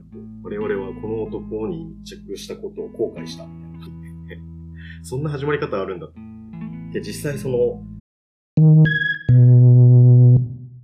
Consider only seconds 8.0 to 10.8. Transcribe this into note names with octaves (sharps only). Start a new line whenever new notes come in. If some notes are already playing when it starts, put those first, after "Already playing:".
D#3
G#6
B2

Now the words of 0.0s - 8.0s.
我々はこの男に密着したことを後悔したみたいな。そんな始まり方あるんだ。で、実際その